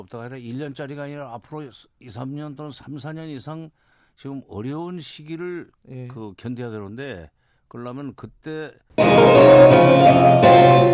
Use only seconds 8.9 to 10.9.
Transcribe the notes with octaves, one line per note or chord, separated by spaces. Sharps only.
F2 C3 D#3 G#3 D#4
G#4
A#4
C5
F2 C3 F#3 C4 D#4 C#5
C#3 F3 C4 F4
F5
F2 C3 D#5
C3 F#3 C4 F4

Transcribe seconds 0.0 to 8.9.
없다가 아니라 1년짜리가 아니라 앞으로 2, 3년 또는 3, 4년 이상 지금 어려운 시기를 예. 그 견뎌야 되는데 그러려면 그때